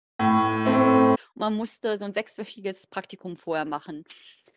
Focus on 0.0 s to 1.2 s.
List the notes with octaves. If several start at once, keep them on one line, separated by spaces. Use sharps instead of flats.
A2
A3 C4